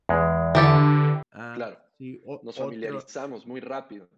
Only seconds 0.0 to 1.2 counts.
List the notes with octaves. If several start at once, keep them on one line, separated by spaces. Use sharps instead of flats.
E2 G#3
D3 E3 G4 A4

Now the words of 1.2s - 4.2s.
Ah, claro, nos familiarizamos muy rápido.